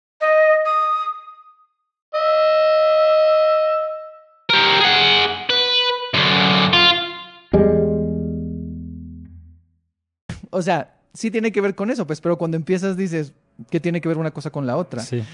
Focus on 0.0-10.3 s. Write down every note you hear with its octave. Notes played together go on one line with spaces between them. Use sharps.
D#5
D#6
D#5 E6
G4 A#4
G#4 F#5
B4
F#2 D3
F4
E2 G3 G#3